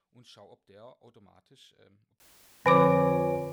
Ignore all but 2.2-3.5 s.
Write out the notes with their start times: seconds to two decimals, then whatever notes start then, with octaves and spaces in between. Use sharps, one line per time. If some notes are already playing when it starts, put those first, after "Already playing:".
2.66 F2 D3 B4 C#5 G#5 D6 D7